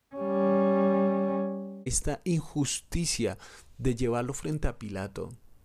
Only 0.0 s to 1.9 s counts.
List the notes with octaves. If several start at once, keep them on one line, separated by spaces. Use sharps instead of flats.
G3 C#4